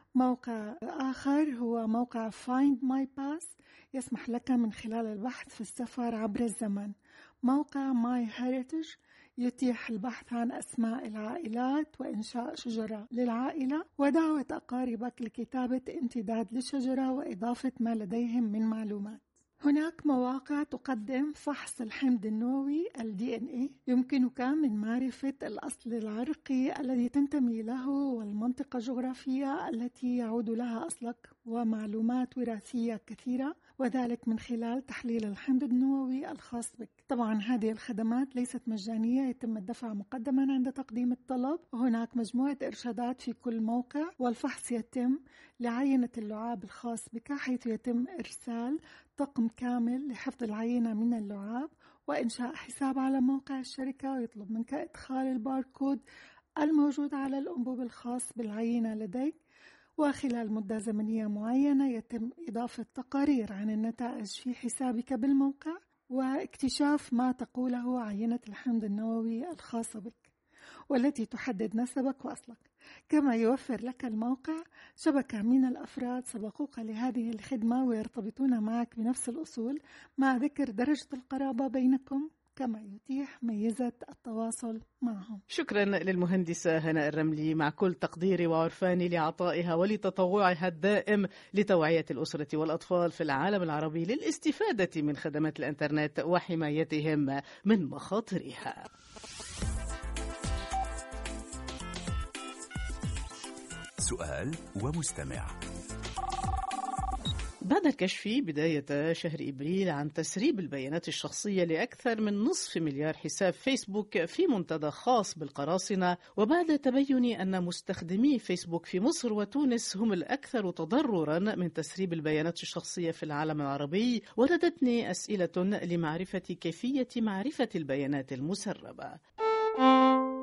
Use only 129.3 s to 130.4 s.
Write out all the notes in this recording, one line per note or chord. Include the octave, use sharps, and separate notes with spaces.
A4
C4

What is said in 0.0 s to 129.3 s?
موقع آخر هو موقع Find My Pass يسمح لك من خلال البحث في السفر عبر الزمن. موقع My Heritage يتيح البحث عن أسماء العائلات وإنشاء شجرة للعائلة ودعوة أقاربك لكتابة امتداد للشجرة وإضافة ما لديهم من معلومات. هناك مواقع تقدم فحص الحمض النووي ال DNA يمكنك من معرفة الأصل العرقي الذي تنتمي له والمنطقة الجغرافية التي يعود لها أصلك ومعلومات وراثية كثيرة وذلك من خلال تحليل الحمض النووي الخاص بك. طبعا هذه الخدمات ليست مجانية يتم الدفع مقدما عند تقديم الطلب. وهناك مجموعة إرشادات في كل موقع والفحص يتم لعينة اللعاب الخاص بك حيث يتم إرسال طقم كامل لحفظ العينة من اللعاب وإنشاء حساب على موقع الشركة ويطلب منك إدخال الباركود الموجود على الأنبوب الخاص بالعينة لديك. وخلال مدة زمنية معينة يتم إضافة تقارير عن النتائج في حسابك بالموقع واكتشاف ما تقوله عينة الحمض النووي الخاصة بك. والتي تحدد نسبك وأصلك كما يوفر لك الموقع شبكة من الأفراد سبقوك لهذه الخدمة ويرتبطون معك بنفس الأصول مع ذكر درجة القرابة بينكم كما يتيح ميزة التواصل معهم. شكرا للمهندسة هناء الرملي مع كل تقديري وعرفاني لعطائها ولتطوعها الدائم لتوعية الأسرة والأطفال في العالم العربي للاستفادة من خدمات الإنترنت وحمايتهم من مخاطرها. سؤال ومستمع. بعد الكشف بداية شهر إبريل عن تسريب البيانات الشخصية لأكثر من نصف مليار حساب فيسبوك في منتدى خاص بالقراصنة وبعد تبين أن مستخدمي فيسبوك في مصر وتونس هم الأكثر تضررا من تسريب البيانات الشخصية في العالم العربي وردتني أسئلة لمعرفة كيفية معرفة البيانات المسربة.